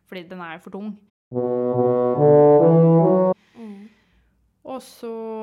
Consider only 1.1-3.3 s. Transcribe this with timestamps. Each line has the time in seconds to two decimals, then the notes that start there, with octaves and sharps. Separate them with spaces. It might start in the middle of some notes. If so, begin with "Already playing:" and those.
1.33 B2
1.75 B2
2.17 D3
2.60 E3
3.01 F#3